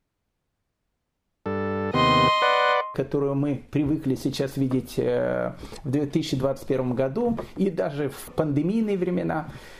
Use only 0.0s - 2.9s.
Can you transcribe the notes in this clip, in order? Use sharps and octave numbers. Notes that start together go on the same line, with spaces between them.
G2 A4
D#2 C3 B3 D#5 C6
B4 D5 F#5